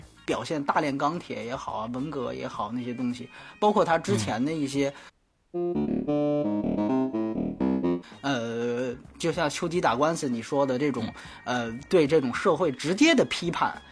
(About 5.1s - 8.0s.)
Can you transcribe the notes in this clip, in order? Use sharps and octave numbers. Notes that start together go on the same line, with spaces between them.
F3
D2
D1
D3
G#2
D#1
G#2
C3
A2
D#1
C2
F2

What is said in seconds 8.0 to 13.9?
呃，就像秋吉打官司你说的这种呃，对这种社会直接的批判。